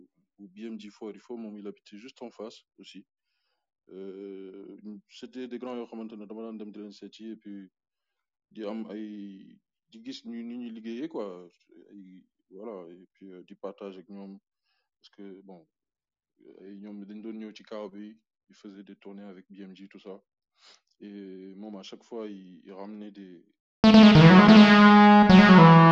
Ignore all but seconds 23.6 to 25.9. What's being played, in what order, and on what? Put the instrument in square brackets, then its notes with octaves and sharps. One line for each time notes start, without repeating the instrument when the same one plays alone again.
[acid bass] A3
A3
G#3
D#3
E3
F#3
G#3
A3
G#3
F#3
G#3
F#3
E3